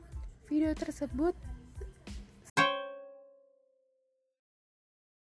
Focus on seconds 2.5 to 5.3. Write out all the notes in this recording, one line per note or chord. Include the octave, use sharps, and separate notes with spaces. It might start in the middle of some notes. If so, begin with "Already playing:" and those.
C5 C#5 G5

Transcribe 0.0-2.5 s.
video tersebut